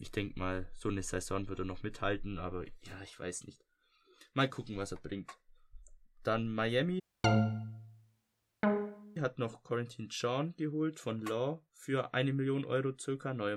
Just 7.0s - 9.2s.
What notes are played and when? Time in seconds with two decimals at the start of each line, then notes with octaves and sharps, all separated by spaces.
7.24 A2 F5 F6
8.63 G#3